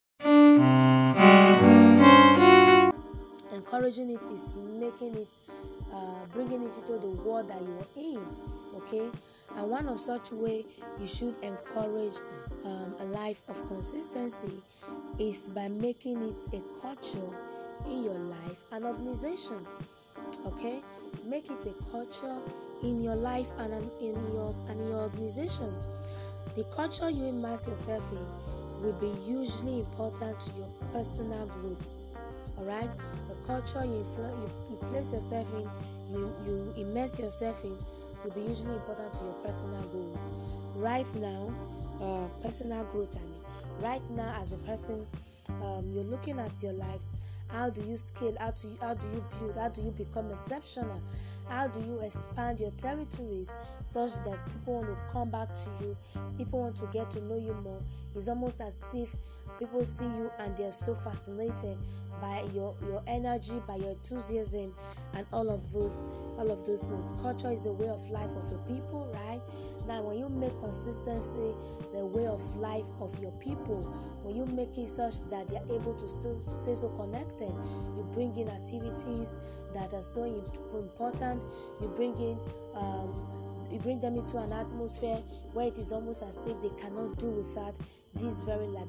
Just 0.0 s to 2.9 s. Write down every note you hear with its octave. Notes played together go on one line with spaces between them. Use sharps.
D4
C3
G3 G#3 F#4
G2 A#3
C#4 C5
F4 F#4